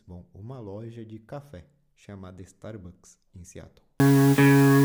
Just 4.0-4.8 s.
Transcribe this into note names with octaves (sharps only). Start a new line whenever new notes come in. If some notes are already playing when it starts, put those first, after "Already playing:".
Already playing: C#3
C#3